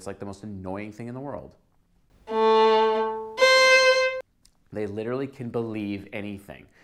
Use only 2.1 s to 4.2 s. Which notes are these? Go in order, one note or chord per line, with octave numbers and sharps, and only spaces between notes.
A3
C5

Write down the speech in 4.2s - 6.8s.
They literally can believe anything.